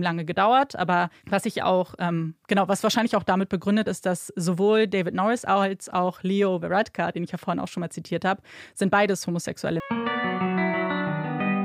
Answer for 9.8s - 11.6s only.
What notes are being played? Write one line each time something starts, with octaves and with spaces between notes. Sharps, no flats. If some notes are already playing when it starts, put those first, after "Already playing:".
Already playing: C#5
A#3
B3 D5
F#3
F#3
E4
F#3
D4
D#3
B3
G3 D#5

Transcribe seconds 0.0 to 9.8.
lange gedauert, aber was ich auch, ähm, genau, was wahrscheinlich auch damit begründet ist, dass sowohl David Norris als auch Leo Varadkar, den ich ja vorhin auch schon mal zitiert habe, sind beides homosexuelle